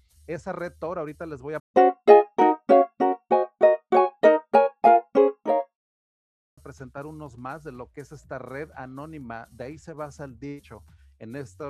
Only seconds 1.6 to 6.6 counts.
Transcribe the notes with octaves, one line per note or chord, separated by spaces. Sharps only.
C#4 F#4 C5
F4 G#4 D#5 G#5
D#4 F#4 A#4
C#4 F#4 C#5 F5
C#4 F#4 A#4
F#4 C5 D#5 G#5
F#4 A#4 D#5
F#4 C#5 G#5
D#4 A#4 D#5
A#4 C#5 G#5
F4 A#4 F5 G#5
C#4 G#4 C5
D#4 A#4 C#5 F5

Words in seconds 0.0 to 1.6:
Esa red Tor, ahorita les voy a